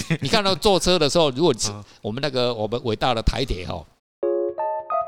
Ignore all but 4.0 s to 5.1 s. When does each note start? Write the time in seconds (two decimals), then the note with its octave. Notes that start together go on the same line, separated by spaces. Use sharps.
4.23 F4 G#4 C#5
4.58 D#5 A5
4.90 E5 F5 D#6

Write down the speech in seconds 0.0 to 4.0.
你看到坐车的时候，如果我们那个我们伟大的台铁哈。